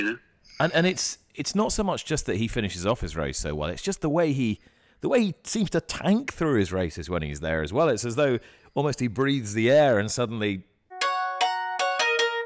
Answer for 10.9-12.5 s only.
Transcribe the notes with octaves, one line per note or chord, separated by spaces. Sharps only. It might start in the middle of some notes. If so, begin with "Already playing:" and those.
Already playing: F#4
C#5 F#5
F#5 A#5
C#5 F#5
A#4 D#5
A#4 D#5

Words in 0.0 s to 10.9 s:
You know. And and it's it's not so much just that he finishes off his race so well. It's just the way he the way he seems to tank through his races when he's there as well. It's as though almost he breathes the air and suddenly